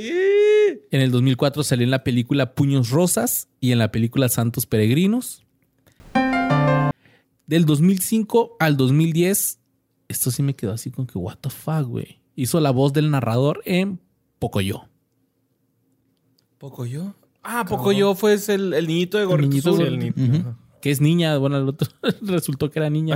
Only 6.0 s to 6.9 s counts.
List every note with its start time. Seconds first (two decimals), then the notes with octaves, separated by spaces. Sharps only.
6.15 C4 G5
6.33 F5
6.50 D3 D5
6.68 C5